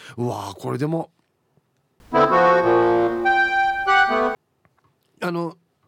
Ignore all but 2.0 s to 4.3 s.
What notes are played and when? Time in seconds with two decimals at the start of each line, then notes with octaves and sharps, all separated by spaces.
2.14 D3 B3 C4 E4
2.31 F3 F#4
2.63 A#2 F3
3.25 G5
3.87 G4 F#5 F#6
4.09 A3 B3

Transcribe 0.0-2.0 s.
うわこれでも